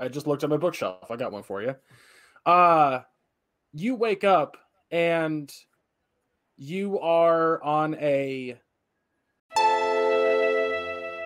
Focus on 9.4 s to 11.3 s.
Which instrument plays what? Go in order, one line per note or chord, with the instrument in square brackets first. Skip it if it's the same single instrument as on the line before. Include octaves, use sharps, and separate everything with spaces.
[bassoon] F2 [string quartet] E5 [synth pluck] A5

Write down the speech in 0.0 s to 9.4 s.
I just looked at my bookshelf. I got one for you. Uh, you wake up and you are on a